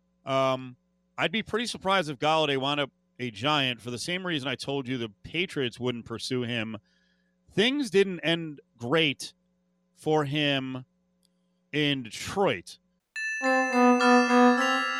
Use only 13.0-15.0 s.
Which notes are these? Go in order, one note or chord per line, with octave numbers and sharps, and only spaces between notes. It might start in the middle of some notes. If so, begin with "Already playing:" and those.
A6 E7
C4 A6 C7 E7
B3 A6 C7 E7
B3 D6 F6 A6 E7
B3 D6 G#6 C7
C4 E6 G#6 B6 F7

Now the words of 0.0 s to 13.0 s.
Um, I'd be pretty surprised if Golladay wound up a giant for the same reason I told you the Patriots wouldn't pursue him. Things didn't end great for him in Detroit.